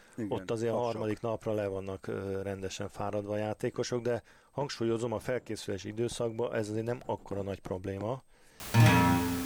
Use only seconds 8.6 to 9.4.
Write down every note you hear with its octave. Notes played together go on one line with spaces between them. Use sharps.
A#2
D#3
F2